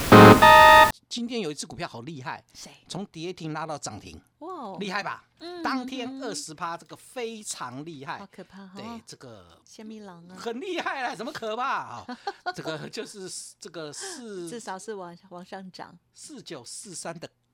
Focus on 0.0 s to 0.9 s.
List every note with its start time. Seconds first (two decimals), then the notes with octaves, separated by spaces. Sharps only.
0.12 A2 F#3 G#3 C4 D#4
0.42 D#5 A5 A#5